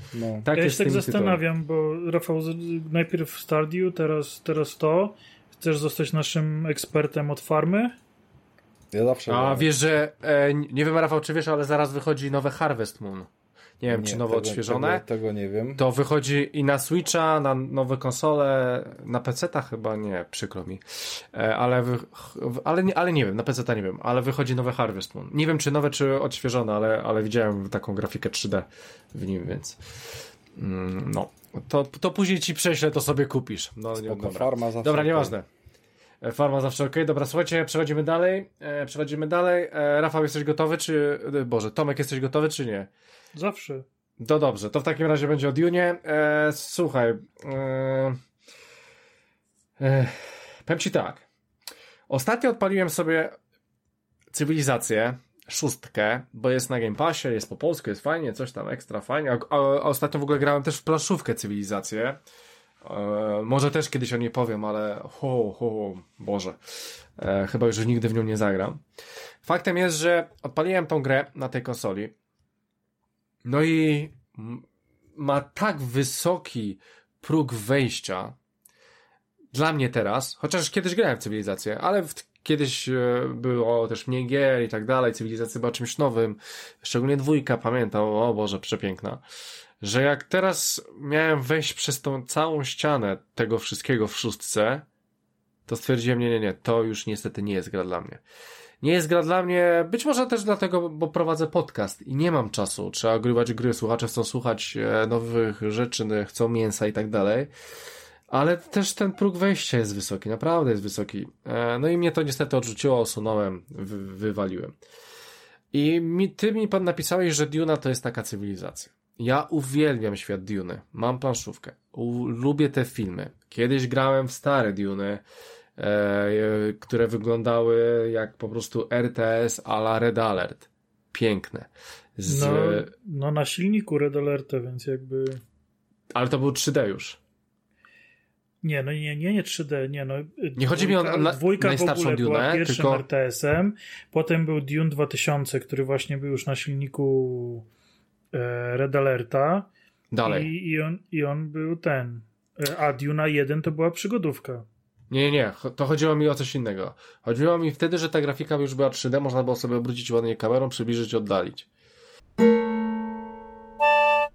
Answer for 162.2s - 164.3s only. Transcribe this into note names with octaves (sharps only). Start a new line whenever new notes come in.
A3 A#4 C#5
D5 A5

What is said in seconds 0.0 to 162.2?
no. Tak ja się tak zastanawiam, bo Rafał, najpierw Stardew, teraz, teraz to. Chcesz zostać naszym ekspertem od farmy? Ja zawsze... A wiesz, że e, nie wiem, Rafał, czy wiesz, ale zaraz wychodzi nowe Harvest Moon. Nie wiem, czy nowo tego, odświeżone. Tego, tego nie wiem. To wychodzi i na Switcha, na nowe konsole, na PC-ta chyba nie, przykro mi. E, ale, wy, ale, nie, ale nie wiem, na PC-ta nie wiem, ale wychodzi nowe Harvest Moon. Nie wiem, czy nowe, czy odświeżone, ale, ale widziałem taką grafikę 3D w nim, więc mm, no. To, to później ci prześlę, to sobie kupisz. No, nie, Spoko, dobra. farma Dobra, nieważne. E, Farma zawsze ok. Dobra, słuchajcie, przechodzimy dalej. E, przechodzimy dalej. E, Rafał, jesteś gotowy, czy... e, Boże, Tomek, jesteś gotowy, czy nie? Zawsze. To dobrze, to w takim razie będzie o Dune. E, słuchaj, e, e, powiem ci tak. Ostatnio odpaliłem sobie cywilizację, szóstkę, bo jest na Game Passie, jest po polsku, jest fajnie, coś tam ekstra fajnie. A, a, a ostatnio w ogóle grałem też w planszówkę cywilizację. E, może też kiedyś o niej powiem, ale ho, ho, Boże. E, chyba już nigdy w nią nie zagram. Faktem jest, że odpaliłem tą grę na tej konsoli. No i ma tak wysoki próg wejścia dla mnie teraz, chociaż kiedyś grałem w cywilizację, ale w, kiedyś e, było też mniej gier i tak dalej, cywilizacja była czymś nowym, szczególnie dwójka, pamiętam, o Boże, przepiękna, że jak teraz miałem wejść przez tą całą ścianę tego wszystkiego w szóstce, to stwierdziłem, nie, nie, nie, to już niestety nie jest gra dla mnie. Nie jest gra dla mnie, być może też dlatego, bo prowadzę podcast i nie mam czasu. Trzeba grywać gry, słuchacze chcą słuchać e, nowych rzeczy, no, chcą mięsa i tak dalej. Ale też ten próg wejścia jest wysoki, naprawdę jest wysoki. E, No i mnie to niestety odrzuciło, usunąłem, wy, wywaliłem. I mi, ty mi pan napisałeś, że Duna to jest taka cywilizacja. Ja uwielbiam świat Duny. Mam planszówkę. U, lubię te filmy. Kiedyś grałem w stare Duny, e, które wyglądały jak po prostu RTS a la Red Alert. Piękne. Z, No, no na silniku Red Alerta, więc jakby... Ale to był 3D już. Nie, no nie, nie, nie 3D, nie no. Nie chodzi mi o dwójka- na- dwójka w najstarszą ogóle była Dunę, pierwszym tylko- RTS-em, potem był Dune 2000, który właśnie był już na silniku Red Alerta Dalej. i, i, on, i on był ten, e, a Duna 1 to była przygodówka. Nie, nie, to chodziło mi o coś innego. Chodziło mi wtedy, że ta grafika już była 3D, można było sobie obrócić ładnie kamerą, przybliżyć, oddalić.